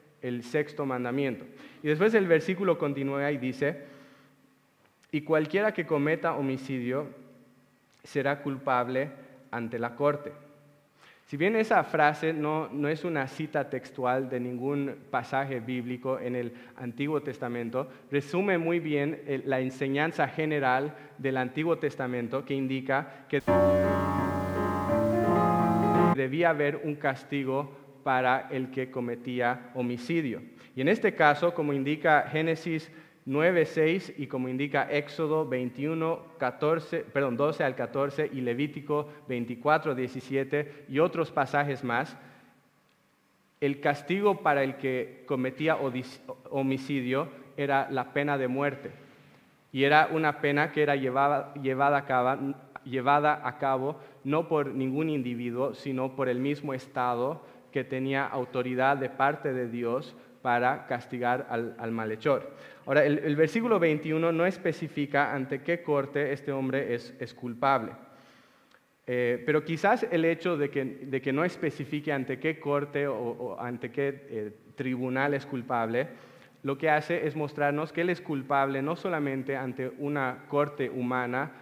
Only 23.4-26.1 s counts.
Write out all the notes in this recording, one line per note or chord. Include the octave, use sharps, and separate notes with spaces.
F#2 D4
D3 G#3
F#2
D3 G#3
A2 D4
F4
F3 G#3
G#4
A2
G#4
F3 G#3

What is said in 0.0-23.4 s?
el sexto mandamiento. Y después el versículo continúa y dice, y cualquiera que cometa homicidio será culpable ante la corte. Si bien esa frase no, no, es una cita textual de ningún pasaje bíblico en el Antiguo Testamento, resume muy bien la enseñanza general del Antiguo Testamento que indica que